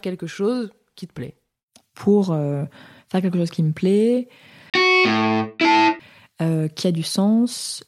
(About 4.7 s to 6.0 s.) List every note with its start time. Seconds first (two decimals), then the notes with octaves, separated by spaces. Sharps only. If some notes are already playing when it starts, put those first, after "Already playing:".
4.75 F#4
5.05 A2
5.61 E4 A5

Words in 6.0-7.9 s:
euh, qui a du sens,